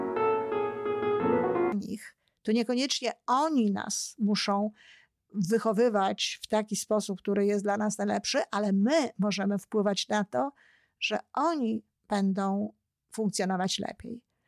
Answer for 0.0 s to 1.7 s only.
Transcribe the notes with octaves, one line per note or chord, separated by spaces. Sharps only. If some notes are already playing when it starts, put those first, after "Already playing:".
Already playing: F#3 A#3 C#4 E4
A4
G#4
G#4
G#4
F3 A#3 C#4 A4
B4
F#4
F4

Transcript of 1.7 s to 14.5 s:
nich. To niekoniecznie oni nas muszą wychowywać w taki sposób, który jest dla nas najlepszy, ale my możemy wpływać na to, że oni będą funkcjonować lepiej.